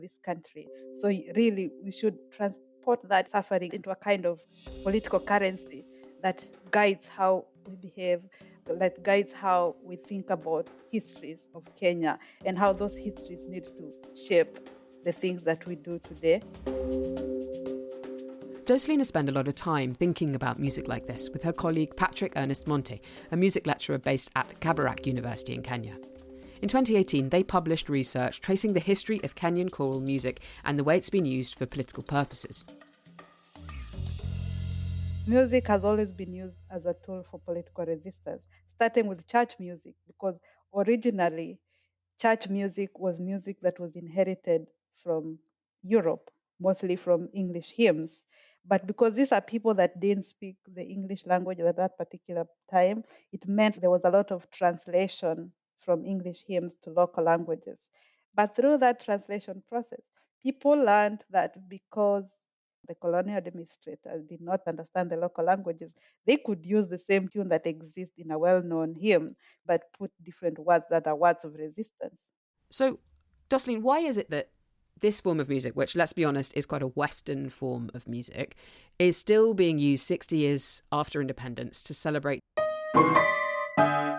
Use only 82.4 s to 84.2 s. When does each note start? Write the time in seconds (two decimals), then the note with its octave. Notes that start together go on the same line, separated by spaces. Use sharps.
82.57 D#5
82.94 C2 D#3 E3 C6 C#6 C7
83.15 D5 D#5 C6 B6
83.77 D3 E5 G#5 D#6 G6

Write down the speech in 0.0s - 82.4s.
this country. So, really, we should transport that suffering into a kind of political currency that guides how we behave, that guides how we think about histories of Kenya and how those histories need to shape the things that we do today. Doseline has spent a lot of time thinking about music like this with her colleague Patrick Ernest Monte, a music lecturer based at Kabarak University in Kenya. In 2018, they published research tracing the history of Kenyan choral music and the way it's been used for political purposes. Music has always been used as a tool for political resistance, starting with church music, because originally church music was music that was inherited from Europe, mostly from English hymns. But because these are people that didn't speak the English language at that particular time, it meant there was a lot of translation from English hymns to local languages. But through that translation process, people learned that because the colonial administrators did not understand the local languages, they could use the same tune that exists in a well known hymn, but put different words that are words of resistance. So, Doseline, why is it that this form of music, which let's be honest is quite a Western form of music, is still being used 60 years after independence to celebrate